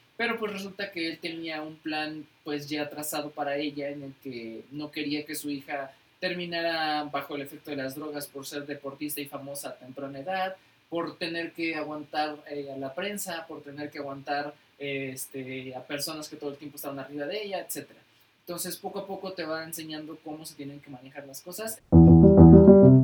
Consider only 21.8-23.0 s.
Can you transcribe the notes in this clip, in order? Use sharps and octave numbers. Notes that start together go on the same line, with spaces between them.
E2
E2
G3
E2
G3
G3
C3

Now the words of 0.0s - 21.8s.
Pero pues resulta que él tenía un plan pues ya trazado para ella en el que no quería que su hija terminara bajo el efecto de las drogas por ser deportista y famosa a temprana edad, por tener que aguantar eh, a la prensa, por tener que aguantar este, a personas que todo el tiempo estaban arriba de ella, etc. Entonces poco a poco te va enseñando cómo se tienen que manejar las cosas.